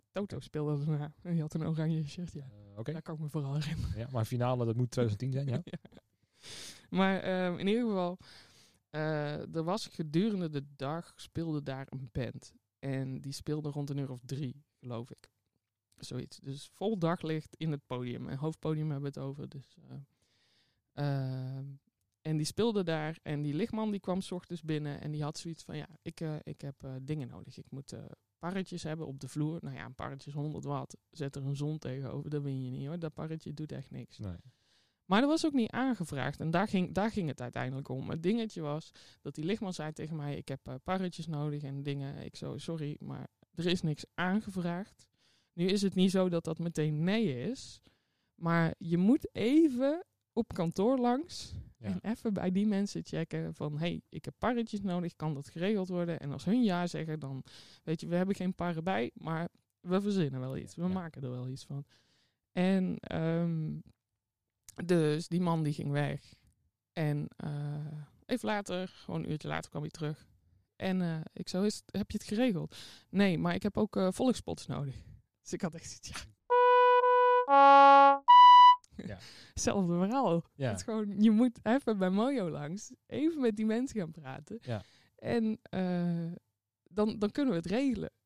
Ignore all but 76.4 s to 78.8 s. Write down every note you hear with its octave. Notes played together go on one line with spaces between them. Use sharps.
B4
B4
C#4
B5